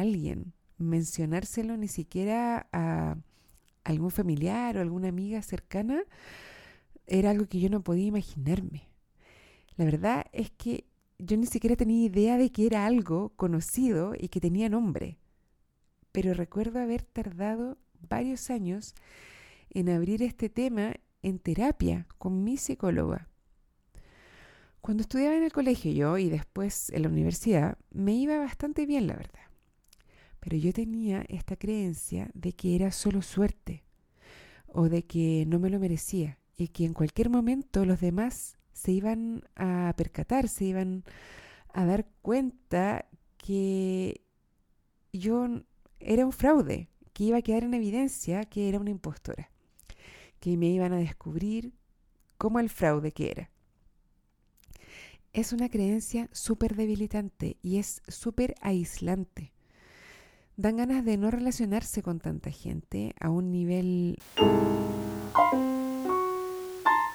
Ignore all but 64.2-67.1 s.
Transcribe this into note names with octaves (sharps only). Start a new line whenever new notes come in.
C2 G#2 E4 G#4 A4 F7
F5 B5 C6
C4
F#4 C#6
A5 A#5 C6 A6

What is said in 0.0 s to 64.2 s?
alguien, mencionárselo ni siquiera a algún familiar o alguna amiga cercana, era algo que yo no podía imaginarme. La verdad es que yo ni siquiera tenía idea de que era algo conocido y que tenía nombre. Pero recuerdo haber tardado varios años en abrir este tema en terapia con mi psicóloga. Cuando estudiaba en el colegio yo y después en la universidad, me iba bastante bien, la verdad. Pero yo tenía esta creencia de que era solo suerte o de que no me lo merecía y que en cualquier momento los demás se iban a percatar, se iban a dar cuenta que yo era un fraude, que iba a quedar en evidencia que era una impostora, que me iban a descubrir como el fraude que era. Es una creencia súper debilitante y es súper aislante. Dan ganas de no relacionarse con tanta gente a un nivel